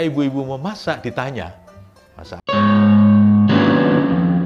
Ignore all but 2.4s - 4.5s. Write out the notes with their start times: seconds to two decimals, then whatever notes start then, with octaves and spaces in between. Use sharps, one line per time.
2.49 G#2 C#5
3.49 D#3 F#3 A#3 B3 C#4 D4
4.10 F2